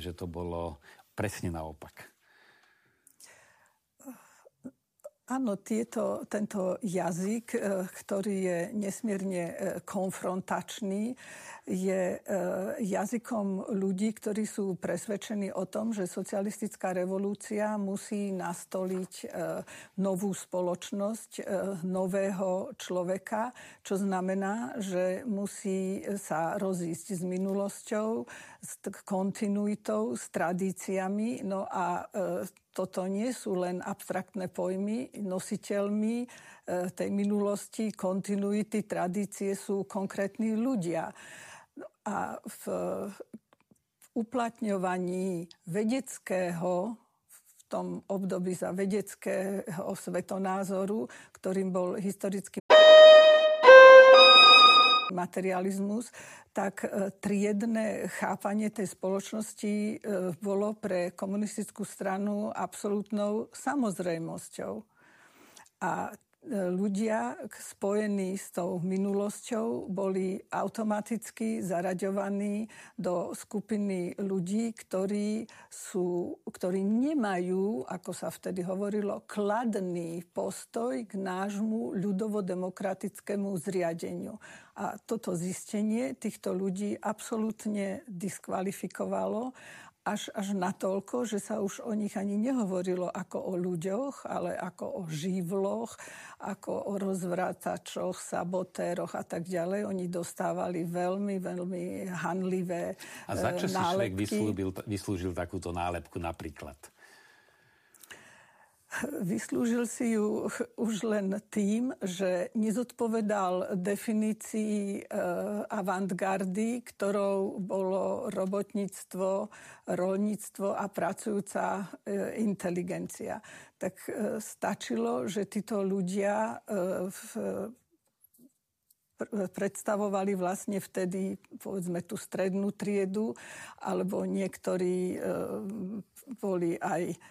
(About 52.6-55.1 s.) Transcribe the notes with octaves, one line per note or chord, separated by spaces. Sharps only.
D#5
C5
D#6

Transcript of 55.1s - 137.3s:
materializmus, tak e, triedne chápanie tej spoločnosti e, bolo pre komunistickú stranu absolútnou samozrejmosťou. A e, ľudia spojení s tou minulosťou boli automaticky zaraďovaní do skupiny ľudí, ktorí, sú, ktorí nemajú, ako sa vtedy hovorilo, kladný postoj k nášmu ľudovo-demokratickému zriadeniu. A toto zistenie týchto ľudí absolútne diskvalifikovalo až, až natoľko, že sa už o nich ani nehovorilo ako o ľuďoch, ale ako o živloch, ako o rozvrátačoch, sabotéroch a tak ďalej. Oni dostávali veľmi, veľmi hanlivé A za čo nálepky. si človek vyslúžil, vyslúžil takúto nálepku napríklad? Vyslúžil si ju už len tým, že nezodpovedal definícii e, avantgardy, ktorou bolo robotníctvo, rolníctvo a pracujúca e, inteligencia. Tak e, stačilo, že títo ľudia predstavovali vlastne vtedy povedzme tú strednú triedu, alebo niektorí boli aj